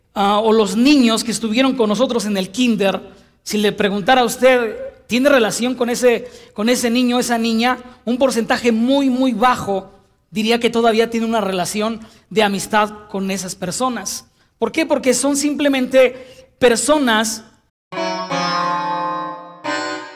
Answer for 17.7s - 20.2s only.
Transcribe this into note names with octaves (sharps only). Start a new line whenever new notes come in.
F#3 E4
D#3 F3 C#4
B2 D4 D#4